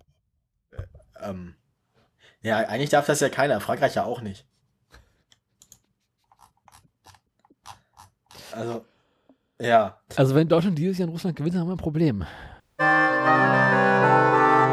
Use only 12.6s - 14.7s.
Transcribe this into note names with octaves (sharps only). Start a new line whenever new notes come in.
D#3 C5 D5
C3
D#5
D5
G3 C#5
C5 D5
C3 B4 C#5
D#3 A4 B4
C3 G4 A4